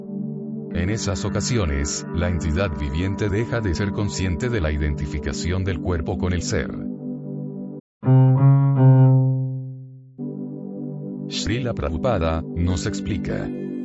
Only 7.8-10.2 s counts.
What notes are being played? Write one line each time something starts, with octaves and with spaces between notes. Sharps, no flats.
C3
C#3
C3